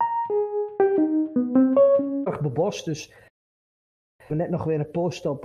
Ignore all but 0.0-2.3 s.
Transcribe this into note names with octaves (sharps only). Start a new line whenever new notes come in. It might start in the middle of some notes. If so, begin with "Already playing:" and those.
A#5
G#4
G4
D#4
B3
C4
C#5
C#4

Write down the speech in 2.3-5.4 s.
erg bebost, dus we hebben net nog weer een post op,